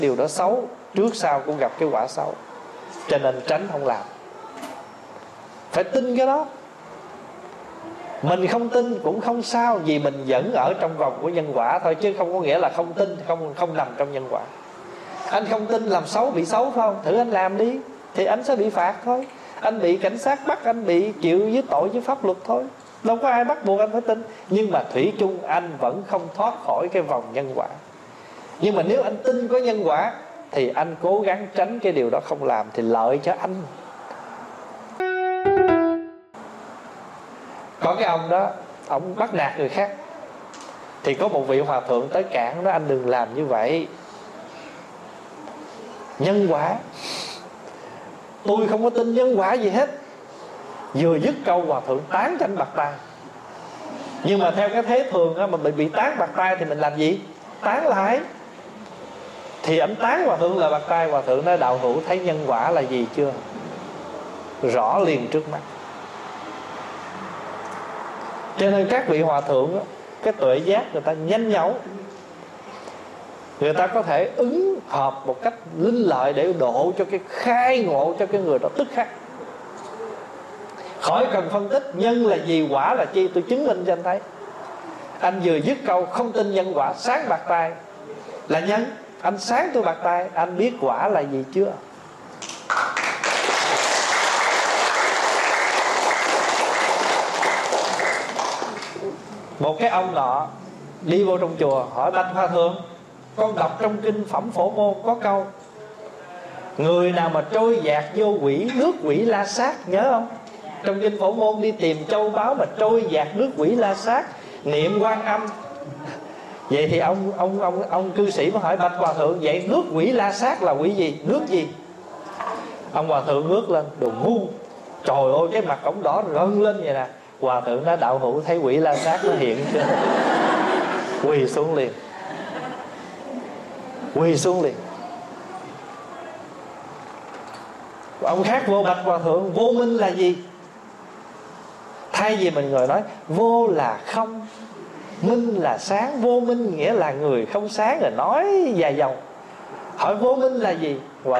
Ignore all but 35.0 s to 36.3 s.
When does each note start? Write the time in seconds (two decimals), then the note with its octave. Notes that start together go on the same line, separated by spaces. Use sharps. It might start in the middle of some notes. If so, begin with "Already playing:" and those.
Already playing: F#4
35.45 G4
35.57 F#4
35.68 E4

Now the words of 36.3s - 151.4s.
Có cái ông đó, ông bắt nạt người khác. Thì có một vị hòa thượng tới cản đó, anh đừng làm như vậy nhân quả. Tôi không có tin nhân quả gì hết. Vừa dứt câu hòa thượng tán tranh bạc tay nhưng mà theo cái thế thường á, mà mình bị tán bạc tay thì mình làm gì? Tán lại. Thì ảnh tán hòa thượng là bạc tay hòa thượng nói, đạo hữu, thấy nhân quả là gì chưa? Rõ liền trước mắt. Cho nên các vị hòa thượng cái tuệ giác người ta nhanh nhẩu người ta có thể ứng hợp một cách linh lợi để độ cho cái khai ngộ cho cái người đó tức khắc. Khỏi cần phân tích nhân là gì, quả là chi, tôi chứng minh cho anh thấy. Anh vừa dứt câu không tin nhân quả, sáng bạc tay là nhân, anh sáng tôi bạc tay anh biết quả là gì chưa? Một cái ông nọ đi vô trong chùa, hỏi banh hoa thương con đọc trong kinh phẩm phổ môn có câu, người nào mà trôi dạt vô quỷ, nước quỷ la sát nhớ không? Trong kinh phổ môn đi tìm châu báu mà trôi dạt nước quỷ la sát, niệm quan âm. Vậy thì ông ông ông ông cư sĩ mới hỏi, bạch hòa thượng, vậy nước quỷ la sát là quỷ gì? Nước gì? Ông hòa thượng ngước lên, đồ ngu. Trời ơi, cái mặt ổng đỏ rơn lên vậy nè. Hòa thượng nó đạo hữu, thấy quỷ la sát nó hiện chưa? Quỳ xuống liền quỳ xuống liền. Ông khác vô bạch hòa thượng, vô minh là gì? Thay vì mình ngồi nói, vô là không, minh là sáng, vô minh nghĩa là người không sáng rồi nói dài dòng. Hỏi vô minh là gì? Hòa